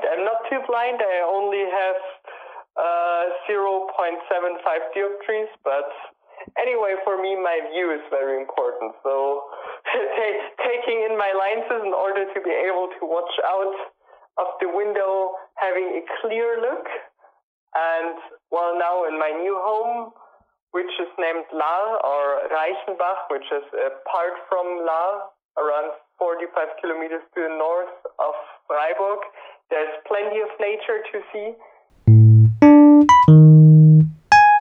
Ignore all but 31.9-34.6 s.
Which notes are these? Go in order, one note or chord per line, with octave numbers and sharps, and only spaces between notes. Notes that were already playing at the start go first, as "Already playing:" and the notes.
A2
D4
B5
D#3
G#5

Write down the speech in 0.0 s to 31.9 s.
I'm not too blind, I only have uh, 0.75 dioptries, but anyway for me my view is very important. So taking in my lenses in order to be able to watch out of the window having a clear look and well now in my new home which is named Lahr or Reichenbach, which is apart from Lahr, around 45 kilometers to the north of Freiburg. There's plenty of nature to see.